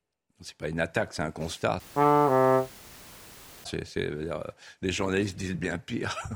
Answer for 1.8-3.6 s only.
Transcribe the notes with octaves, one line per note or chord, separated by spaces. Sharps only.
D3
C3